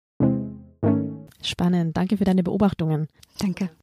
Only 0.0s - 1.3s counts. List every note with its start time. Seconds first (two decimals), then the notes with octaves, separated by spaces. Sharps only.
0.20 E2 C3 E3 G#3 C4
0.83 G#2 D#3 A3 C#4